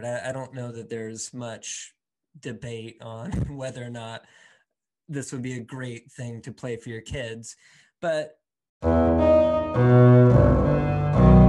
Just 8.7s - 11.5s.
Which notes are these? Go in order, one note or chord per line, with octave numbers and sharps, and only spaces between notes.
E2
D#4
B2
G1 C2
D3
B1 D#3